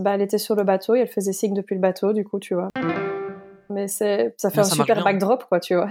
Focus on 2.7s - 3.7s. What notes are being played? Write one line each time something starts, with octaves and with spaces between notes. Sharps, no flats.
C4
E3
F4
G3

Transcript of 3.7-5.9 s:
Mais c'est, ça fait un ça super backdrop, quoi, tu vois.